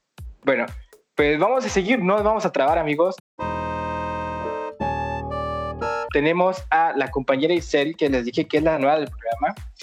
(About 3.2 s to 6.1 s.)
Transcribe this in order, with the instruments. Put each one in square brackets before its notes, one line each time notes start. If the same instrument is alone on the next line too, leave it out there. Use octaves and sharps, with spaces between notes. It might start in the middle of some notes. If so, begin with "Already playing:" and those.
[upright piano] E1 B5 [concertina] D#4 C5
[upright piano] A4 D5
[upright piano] D#1 C#5 G#5 [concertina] A5
[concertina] D5
[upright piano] A#4 D5 A5 [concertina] G#5 E6 F6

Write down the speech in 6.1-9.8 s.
Tenemos a la compañera Isel, que les dije que es la nueva del programa.